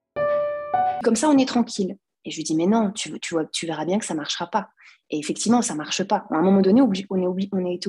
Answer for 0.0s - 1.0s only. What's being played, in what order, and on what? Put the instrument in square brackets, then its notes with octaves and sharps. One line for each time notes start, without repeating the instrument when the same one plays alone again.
[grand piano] D5
F#5